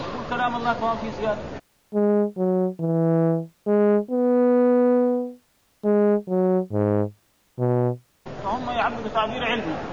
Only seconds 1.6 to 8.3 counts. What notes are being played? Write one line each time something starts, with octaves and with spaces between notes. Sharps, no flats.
G#3
F#3
E3
G#3
B3
G#3
F#3
G#2
B2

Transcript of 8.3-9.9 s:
فهم يعبدوا تعبير علمي.